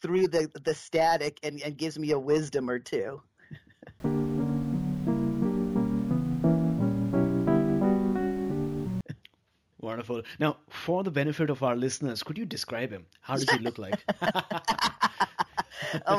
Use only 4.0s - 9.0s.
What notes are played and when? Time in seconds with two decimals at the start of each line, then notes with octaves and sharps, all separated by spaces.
4.04 D3 A#3 D4 G4
4.38 D3 A#3 C#4
4.73 D3 F#3 B3
5.07 C#3 G3 A#3 E4
5.42 F#3 A#3 D4 G4
5.76 B2 G3 A#3 C#4
6.09 C#3 E3 B3
6.44 E3 A#3 C#4
6.78 A#2 G3 C#4
7.13 B2 F#3 C#4 E4 G4
7.47 D3 G3 B3 E4 G4
7.81 G3 B3 F#4
8.16 G3 C#4 F#4
8.49 D3 A#3 D4 G4
8.84 A#2 F#3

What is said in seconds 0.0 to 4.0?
through the, the static and, and gives me a wisdom or two.